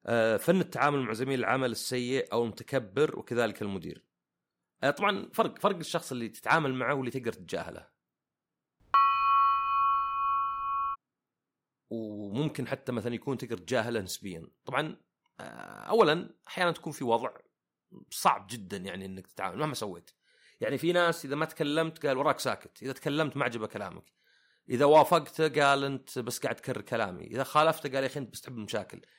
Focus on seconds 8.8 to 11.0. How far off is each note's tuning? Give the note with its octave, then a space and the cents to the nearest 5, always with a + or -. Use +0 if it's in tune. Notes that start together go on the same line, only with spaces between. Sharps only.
C#6 +0 E6 +25